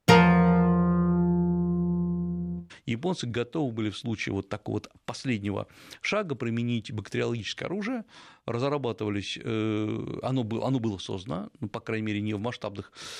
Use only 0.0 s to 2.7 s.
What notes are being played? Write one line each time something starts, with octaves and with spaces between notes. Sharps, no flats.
E2 F3 A#4